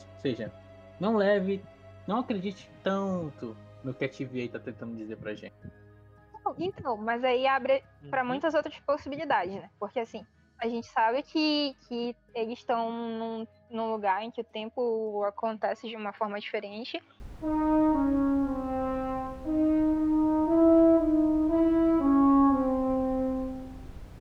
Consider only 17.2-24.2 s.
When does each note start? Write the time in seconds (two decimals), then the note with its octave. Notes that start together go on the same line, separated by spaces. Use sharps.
17.43 D#4
17.94 C#4
18.45 C4
19.46 D#4
19.97 D#4
20.48 E4
20.99 D#4
21.49 E4
22.00 C#4
22.51 C4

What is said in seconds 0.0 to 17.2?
Ou seja, não leve, não acredite tanto no que a TVA está tentando dizer pra gente. Então, mas aí abre para uhum. muitas outras possibilidades, né? Porque assim, a gente sabe que, que eles estão num, num lugar em que o tempo acontece de uma forma diferente,